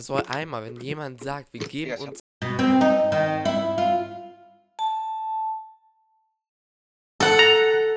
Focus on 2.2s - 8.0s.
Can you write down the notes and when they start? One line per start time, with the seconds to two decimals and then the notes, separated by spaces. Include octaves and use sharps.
2.42 B2
2.59 C4
2.81 D#4
3.12 D#3
3.45 E4
3.78 F4
4.79 A5
7.20 A4 F#5
7.39 A#5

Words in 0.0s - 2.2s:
soll einmal, wenn jemand sagt, wir geben Ja, ich uns.